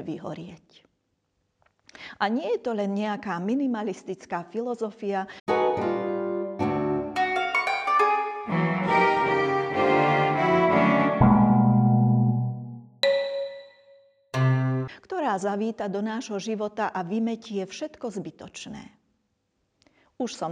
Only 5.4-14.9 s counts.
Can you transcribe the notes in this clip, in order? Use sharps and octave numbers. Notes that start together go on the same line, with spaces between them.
D#4 F#4 G#4 A4 B4
G3 F4
D2 G#2 C4 D4 F#4
F#4
F5
C#6
G5
D5
G#4
E3 F#3 A#3
D#4 G4 A#4
C#3 G4
D3 D#3 A#3 F4 G4 C5
F3 E4 F#4
D3 D#3 F#3 A3 C#4 D4
B2 G3 G#3 A#3
C#5
C3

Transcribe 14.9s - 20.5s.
ktorá zavíta do nášho života a vymetie všetko zbytočné. Už som